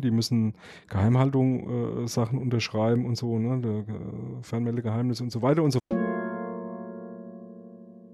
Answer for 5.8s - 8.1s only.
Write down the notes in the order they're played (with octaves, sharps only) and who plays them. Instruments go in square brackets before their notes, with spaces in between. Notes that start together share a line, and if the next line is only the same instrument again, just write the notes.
[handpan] F#3 A3 A#3 F4 C#5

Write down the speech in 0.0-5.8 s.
Die müssen Geheimhaltung äh, Sachen unterschreiben und so, ne, der, äh, Fernmeldegeheimnis und so weiter und so